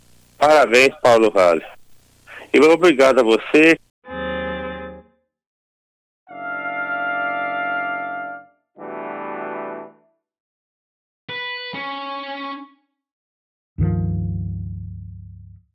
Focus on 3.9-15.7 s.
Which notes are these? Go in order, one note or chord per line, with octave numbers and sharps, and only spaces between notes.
D#2 F#3 C4 G#4 A6
F#1 D4 D5 E5 F5
B2 E3 G3 A3 D4 F#4
B4
C#4
C#2 G2 D#3 F3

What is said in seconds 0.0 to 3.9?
Parabéns, Paulo Vale. E obrigado a você.